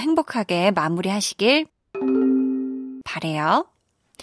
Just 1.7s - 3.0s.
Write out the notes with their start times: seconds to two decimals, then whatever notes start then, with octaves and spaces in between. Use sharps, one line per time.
1.95 G4
2.01 C4
2.08 G4
2.15 A4
2.21 C4